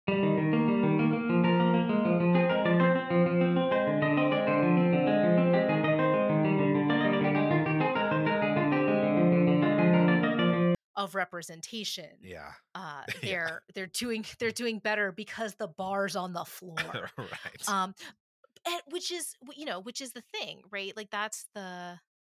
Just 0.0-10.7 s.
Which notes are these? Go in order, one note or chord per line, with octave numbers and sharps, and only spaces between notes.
G3
D#3
D#3
A#3
G3
D#3
A#3
A#3
F3
F3 A#4
A#3
A#3
G#3
F3
F3
C4 G#4
G#3 A#4
F3 D5
C4 C5
C4
F3
F3
C4
C4
G#3 C5
D3
D3 D#5
C4 D#5
G#3 D5
D3 C5
F3
C4
D3
G#3
F3
C4
G#3 G4
D#3 G#4
D#3 D#5
C4 C5
G#3
D#3
G3
D3
D3
A#3 D5
D#5
G3
D5
D3 G4
G#3 G4
D#3 F4
D#3 G4
C4 G#4
G#3 A#4
D#3 C5
G#3 A#4
D3 G#4
D3 F4
C4 G4
G#3
D3
F3
D3
D3
G#3 F4
F3 G#4
D3 A#4
A#3 D5
A#3 D#5
F3 D5
F3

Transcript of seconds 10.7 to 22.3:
of representation yeah. uh they're they're doing they're doing better because the bar's on the floor right. um and which is you know which is the thing right? Like that's the